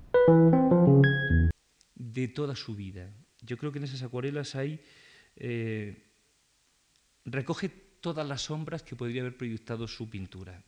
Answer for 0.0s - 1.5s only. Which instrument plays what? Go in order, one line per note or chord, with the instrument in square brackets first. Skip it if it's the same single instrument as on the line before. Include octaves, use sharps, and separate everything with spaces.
[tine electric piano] B4
E3
C4
F3
C#3
G#6
E2